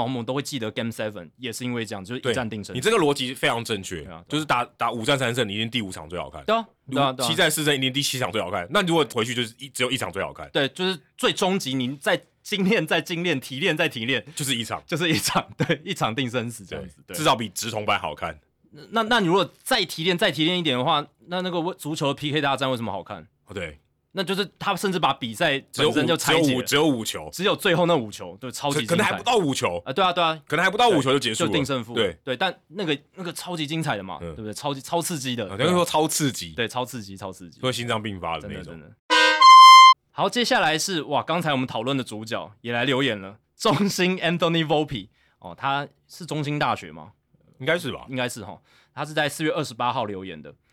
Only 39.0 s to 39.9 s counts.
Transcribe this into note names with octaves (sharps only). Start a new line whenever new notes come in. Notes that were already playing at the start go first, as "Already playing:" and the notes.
D#4 B4 C5
C6